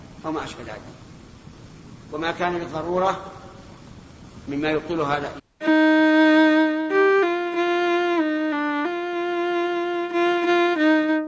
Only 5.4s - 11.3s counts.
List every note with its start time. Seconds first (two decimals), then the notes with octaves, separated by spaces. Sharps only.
5.62 D#4
6.91 G4
7.23 F4
7.56 F4
8.20 D#4
8.52 D4
8.84 F4
10.13 F4
10.46 F4
10.78 D#4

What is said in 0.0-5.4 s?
أو ما أشبه ذلك. وما كان للضرورة مما يبطلها